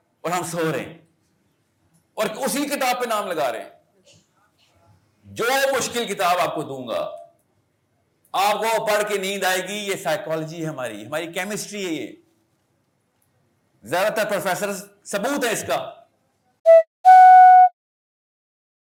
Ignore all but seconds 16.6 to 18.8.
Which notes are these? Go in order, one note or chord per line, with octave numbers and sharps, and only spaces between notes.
E5
F#5